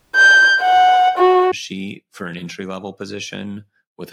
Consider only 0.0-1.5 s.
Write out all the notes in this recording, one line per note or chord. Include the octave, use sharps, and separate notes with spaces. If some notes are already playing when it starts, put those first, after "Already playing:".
G6
F#5
F#4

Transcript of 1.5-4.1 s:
sheet for an entry level position with